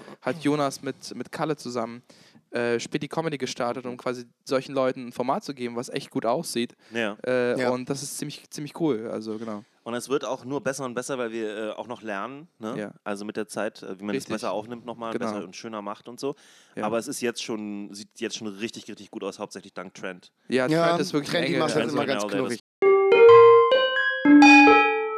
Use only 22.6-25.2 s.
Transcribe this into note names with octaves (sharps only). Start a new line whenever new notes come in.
G4
A#4
C6
C5
G#6
D4
G#5
A4